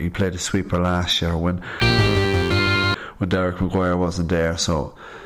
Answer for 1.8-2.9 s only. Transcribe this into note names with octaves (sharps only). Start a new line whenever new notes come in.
A#1 A#2 G4
G#1 G#2
G2
F2
G2 F4